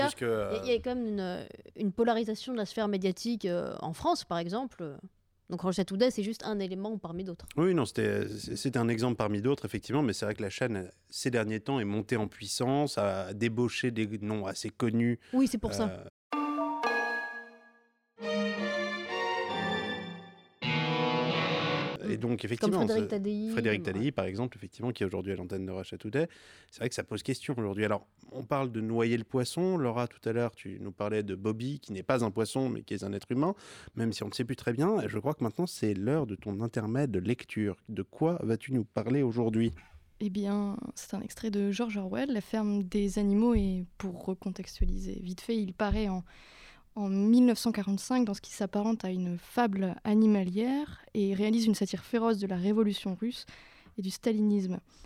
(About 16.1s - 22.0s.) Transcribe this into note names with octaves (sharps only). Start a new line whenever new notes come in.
D4 D6
E5 A#5
A#3 G#5 G#6
G#3 A#4 D#5
F4 D5
F#4 A#4 C5 F#5 A#5
B1 F2 G#2 G4 A6
B2 D#3 E3 A#3
D3 F#3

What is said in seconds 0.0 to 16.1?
Puisque... Il y a quand même une, polarisation de la sphère médiatique en France, par exemple Donc Russia Today, c'est juste un élément parmi d'autres. Oui, non, c'était un exemple parmi d'autres, effectivement, mais c'est vrai que la chaîne, ces derniers temps, est montée en puissance, a débauché des noms assez connus. Oui, c'est pour ça.